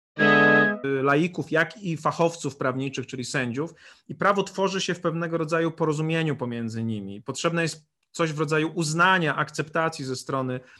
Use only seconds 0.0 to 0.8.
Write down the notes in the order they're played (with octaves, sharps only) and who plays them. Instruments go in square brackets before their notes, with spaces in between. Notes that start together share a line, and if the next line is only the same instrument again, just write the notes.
[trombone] D3 [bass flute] G#3 [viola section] B3 D#5 E5 [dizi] G#6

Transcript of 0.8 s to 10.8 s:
laików, jak i fachowców prawniczych, czyli sędziów, i prawo tworzy się w pewnego rodzaju porozumieniu pomiędzy nimi. Potrzebne jest coś w rodzaju uznania, akceptacji ze strony,